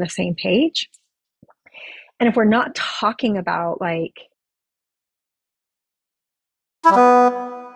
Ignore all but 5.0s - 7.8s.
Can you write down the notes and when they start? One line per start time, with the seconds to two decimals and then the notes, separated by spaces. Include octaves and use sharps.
6.85 E4
6.90 G3
6.95 B3